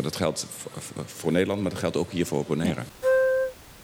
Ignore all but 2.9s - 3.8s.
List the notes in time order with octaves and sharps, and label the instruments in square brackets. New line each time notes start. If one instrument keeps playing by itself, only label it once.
[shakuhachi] C5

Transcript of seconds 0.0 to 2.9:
Dat geldt voor Nederland, maar dat geldt ook hier voor Bonaire.